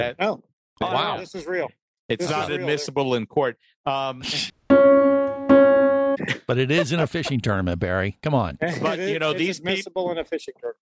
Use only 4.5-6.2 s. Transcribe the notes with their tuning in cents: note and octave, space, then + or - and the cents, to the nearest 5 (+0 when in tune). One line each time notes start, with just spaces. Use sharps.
C#4 +0
C#4 -10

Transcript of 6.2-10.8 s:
but it is in a fishing tournament, Barry. Come on. But, you know, is- these it's admissible in a fishing tournament.